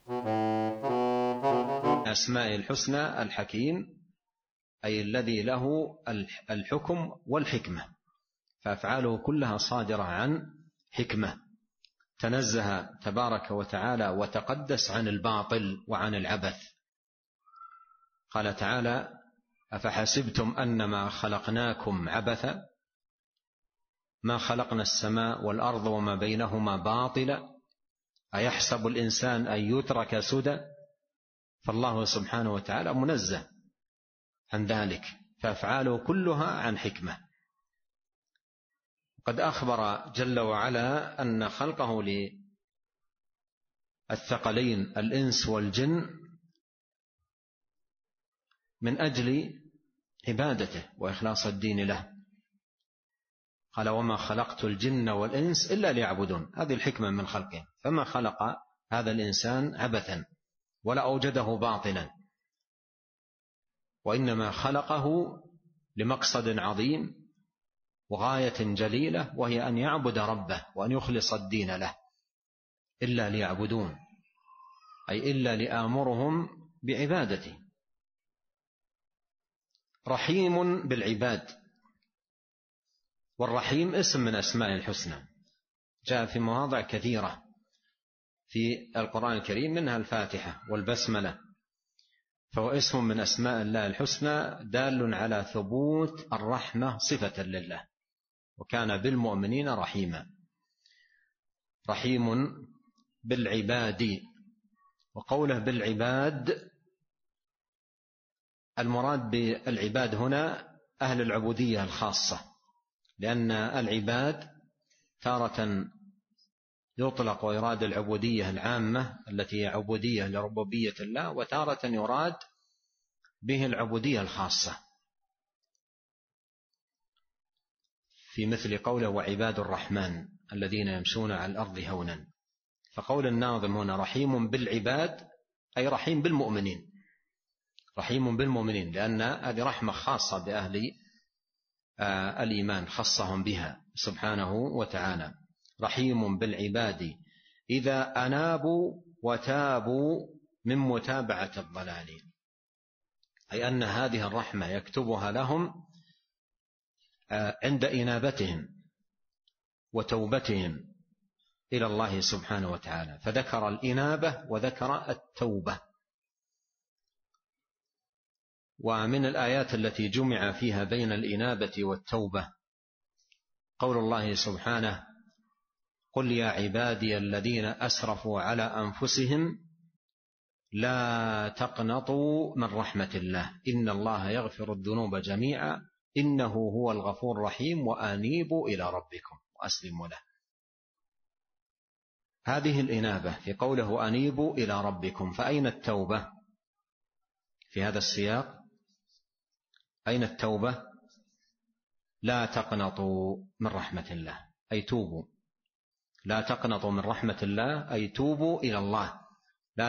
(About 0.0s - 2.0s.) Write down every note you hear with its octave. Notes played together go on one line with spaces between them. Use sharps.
B2
A2
C#3
B2
C#3
B2
C#3
B2 D3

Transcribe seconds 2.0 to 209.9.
اسمائه الحسنى الحكيم أي الذي له الحكم والحكمة. فأفعاله كلها صادرة عن حكمة. تنزه تبارك وتعالى وتقدس عن الباطل وعن العبث. قال تعالى أفحسبتم أنما خلقناكم عبثا؟ ما خلقنا السماء والأرض وما بينهما باطلا؟ أيحسب الإنسان أن يترك سدى؟ فالله سبحانه وتعالى منزه عن ذلك فأفعاله كلها عن حكمة. قد أخبر جل وعلا أن خلقه الثقلين الإنس والجن من أجل عبادته وإخلاص الدين له. قال وما خلقت الجن والإنس إلا ليعبدون. هذه الحكمة من خلقه. فما خلق هذا الإنسان عبثا ولا أوجده باطلا وإنما خلقه لمقصد عظيم وغاية جليلة وهي أن يعبد ربه وأن يخلص الدين له. إلا ليعبدون أي إلا لآمرهم بعبادته. رحيم بالعباد. والرحيم اسم من أسماء الحسنى. جاء في مواضع كثيرة في القرآن الكريم منها الفاتحة والبسملة. فهو اسم من أسماء الله الحسنى دال على ثبوت الرحمة صفة لله. وكان بالمؤمنين رحيما. رحيم بالعباد وقوله بالعباد المراد بالعباد هنا أهل العبودية الخاصة لأن العباد تارة يطلق ويراد العبودية العامة التي هي عبودية لربوبية الله وتارة يراد به العبودية الخاصة. في مثل قوله وعباد الرحمن الذين يمشون على الأرض هونا. فقول الناظم هنا رحيم بالعباد أي رحيم بالمؤمنين. رحيم بالمؤمنين لأن هذه رحمة خاصة بأهل آه، الإيمان خصهم بها سبحانه وتعالى. رحيم بالعباد إذا أنابوا وتابوا من متابعة الضلال. أي أن هذه الرحمة يكتبها لهم عند إنابتهم وتوبتهم إلى الله سبحانه وتعالى. فذكر الإنابة وذكر التوبة. ومن الآيات التي جمع فيها بين الإنابة والتوبة قول الله سبحانه قل يا عبادي الذين أسرفوا على أنفسهم لا تقنطوا من رحمة الله إن الله يغفر الذنوب جميعا إنه هو الغفور الرحيم وأنيبوا إلى ربكم وأسلموا له. هذه الإنابة في قوله أنيبوا إلى ربكم فأين التوبة؟ في هذا السياق أين التوبة؟ لا تقنطوا من رحمة الله أي توبوا. لا تقنطوا من رحمة الله أي توبوا إلى الله. لا